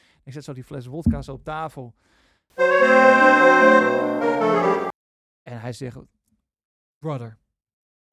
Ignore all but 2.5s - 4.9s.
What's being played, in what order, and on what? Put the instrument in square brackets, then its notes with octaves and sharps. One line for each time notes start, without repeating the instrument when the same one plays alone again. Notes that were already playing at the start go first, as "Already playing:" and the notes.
[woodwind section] F#3 [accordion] C5
[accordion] C#5
[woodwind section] A3 [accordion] C4 C5
[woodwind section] B2
D4
F#3
A3
B2
D4
[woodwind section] C#3 [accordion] A#3 A#4
[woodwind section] F3 [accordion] A3 A4
[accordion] G#4
[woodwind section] F#2 [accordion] G3 G4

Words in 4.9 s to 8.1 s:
En hij zegt, brother,